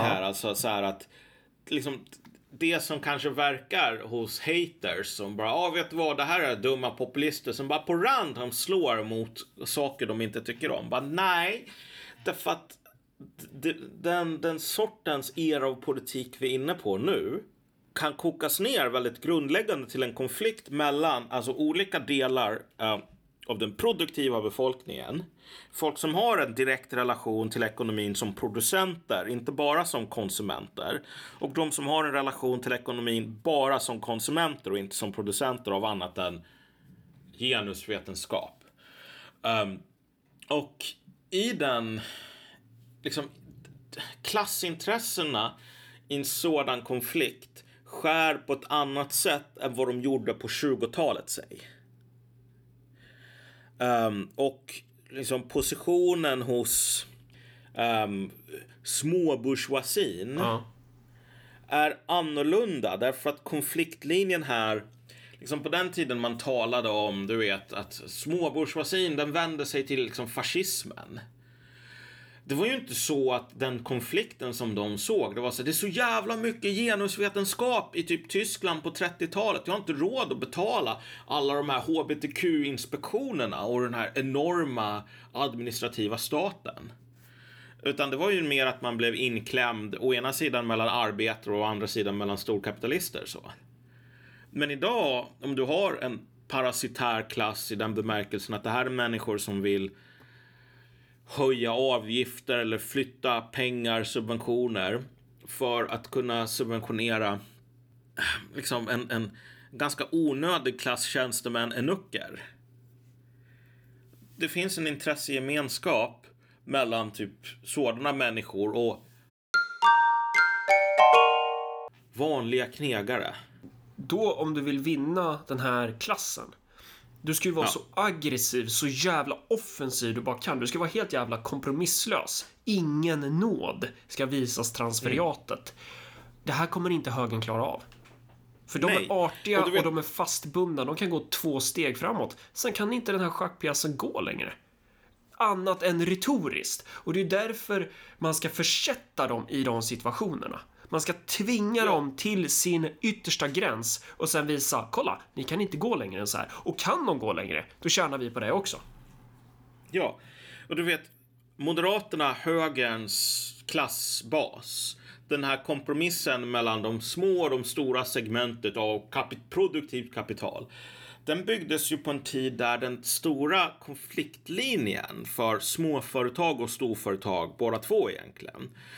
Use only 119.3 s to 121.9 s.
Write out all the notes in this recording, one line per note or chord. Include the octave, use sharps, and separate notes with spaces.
F6
A#5 D6 G6
F6 G6 C7
D5 G5 C#7
D#5 F#5 G5 A5 C6
A#4 C#6 D#7 F7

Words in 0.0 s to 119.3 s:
här, alltså så här att liksom det som kanske verkar hos haters som bara, ja ah, vet du vad, det här är dumma populister som bara på rand de slår mot saker de inte tycker om. Bara nej, därför att den, den sortens era av politik vi är inne på nu kan kokas ner väldigt grundläggande till en konflikt mellan alltså olika delar eh, av den produktiva befolkningen. Folk som har en direkt relation till ekonomin som producenter, inte bara som konsumenter. Och de som har en relation till ekonomin bara som konsumenter och inte som producenter av annat än genusvetenskap. Um, och i den liksom klassintressena i en sådan konflikt skär på ett annat sätt än vad de gjorde på 20-talet, säg. Um, och liksom positionen hos um, småbourgeoisien ja. är annorlunda därför att konfliktlinjen här Liksom på den tiden man talade om, du vet, att småbourgeoisien den vände sig till liksom fascismen det var ju inte så att den konflikten som de såg, det var så det är så jävla mycket genusvetenskap i typ Tyskland på 30-talet. Jag har inte råd att betala alla de här HBTQ-inspektionerna och den här enorma administrativa staten. Utan det var ju mer att man blev inklämd å ena sidan mellan arbetare och å andra sidan mellan storkapitalister. Så. Men idag, om du har en parasitär klass i den bemärkelsen att det här är människor som vill höja avgifter eller flytta pengar, subventioner för att kunna subventionera eh, liksom en, en ganska onödig klass tjänstemän enucker. Det finns en intressegemenskap mellan typ sådana människor och